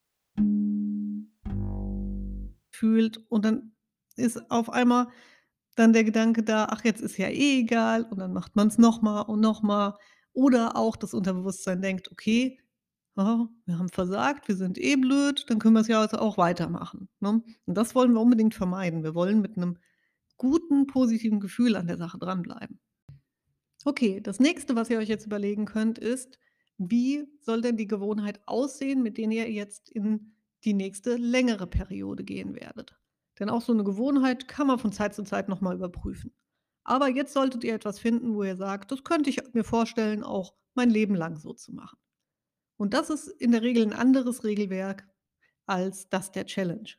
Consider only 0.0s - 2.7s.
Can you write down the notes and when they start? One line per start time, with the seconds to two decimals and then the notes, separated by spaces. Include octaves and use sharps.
0.37 G#3 D4
1.45 G1 G3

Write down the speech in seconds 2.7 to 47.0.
fühlt und dann ist auf einmal dann der Gedanke da: „Ach, jetzt ist ja eh egal“ und dann macht man's noch mal und noch mal. Oder auch das Unterbewusstsein denkt: „Okay, aha, wir haben versagt, wir sind eh blöd, dann können wir's ja jetzt auch weitermachen“, ne? Und das wollen wir unbedingt vermeiden. Wir wollen mit 'nem guten, positiven Gefühl an der Sache dranbleiben. Okay, das Nächste, was ihr euch jetzt überlegen könnt, ist: Wie soll denn die Gewohnheit aussehen, mit denen ihr jetzt in die nächste längere Periode gehen werdet? Denn auch so 'ne Gewohnheit kann man von Zeit zu Zeit noch mal überprüfen. Aber jetzt solltet ihr etwas finden, wo ihr sagt: „Das könnte ich mir vorstellen, auch mein Leben lang so zu machen.“ Und das ist in der Regel 'n anderes Regelwerk als das der Challenge.